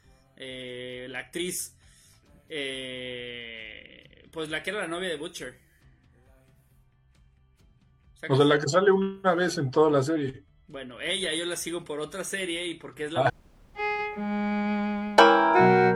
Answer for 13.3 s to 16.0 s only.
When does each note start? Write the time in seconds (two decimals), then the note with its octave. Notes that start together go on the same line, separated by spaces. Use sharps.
13.76 G#4
14.16 G#3
15.18 E3 C#4 E4 A#4 G5
15.55 B2 F#3 F#4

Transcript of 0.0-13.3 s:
eh, la actriz. eh, pues la que era la novia de Butcher. sea, O sea, la que sale una vez en toda la serie. Bueno, ella yo la sigo por otra serie y porque es la Ah.